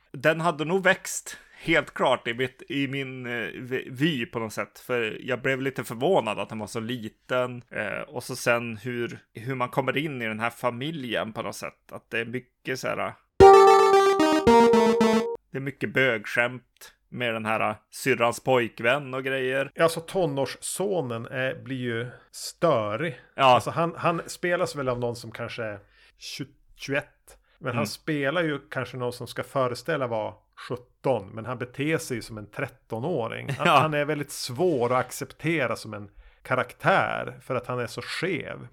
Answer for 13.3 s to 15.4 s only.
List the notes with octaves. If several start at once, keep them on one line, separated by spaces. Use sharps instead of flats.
G4 A#4
A4
A4
A4
G4
D#4
A#3 A#4
A3
A3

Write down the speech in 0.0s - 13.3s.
Den hade nog växt helt klart i, mitt, i min eh, vy på något sätt. För jag blev lite förvånad att den var så liten. Eh, och så sen hur, hur man kommer in i den här familjen på något sätt. Att det är mycket så här,